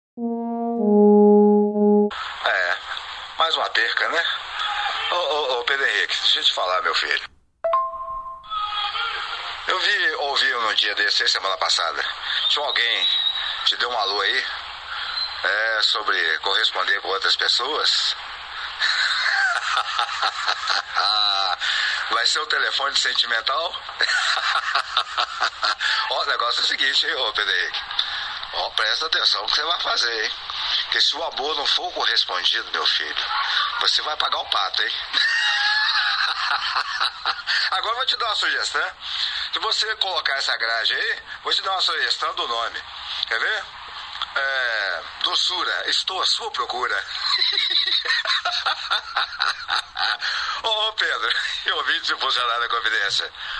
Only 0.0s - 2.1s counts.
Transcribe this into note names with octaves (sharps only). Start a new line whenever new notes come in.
A#3
G#3
G#3